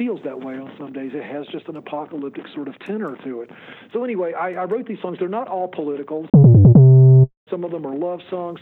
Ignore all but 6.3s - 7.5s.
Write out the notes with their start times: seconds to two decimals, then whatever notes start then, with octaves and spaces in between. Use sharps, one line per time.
6.34 C#3
6.44 A#2
6.54 G2
6.65 A#2
6.75 C3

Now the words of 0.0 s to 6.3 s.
feels that way on some days. It has just an apocalyptic sort of tenor to it. So anyway, I, I wrote these songs. They're not all political.